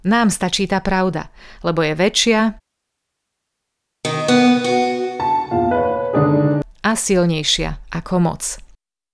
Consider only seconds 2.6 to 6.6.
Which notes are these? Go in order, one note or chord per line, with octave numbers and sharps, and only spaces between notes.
D#3
B3
F#4
A5
E2 A#2 F5
B4 C#5
D3 G#3 D4 D#4 G#4